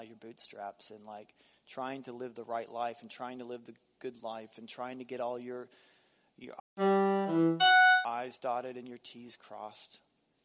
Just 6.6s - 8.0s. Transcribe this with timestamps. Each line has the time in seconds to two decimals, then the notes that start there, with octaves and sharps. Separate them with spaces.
6.78 G3
7.27 E3
7.60 F#5